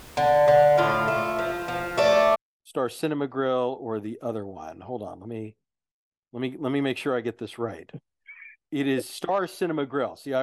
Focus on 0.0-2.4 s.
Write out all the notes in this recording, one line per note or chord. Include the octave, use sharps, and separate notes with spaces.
D3
D3
A2 F4
A3
F3
F3
A3 D5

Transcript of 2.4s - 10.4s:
Star Cinema Grill or the other one. Hold on, let me let me let me make sure I get this right. It is Star Cinema Grill. See, I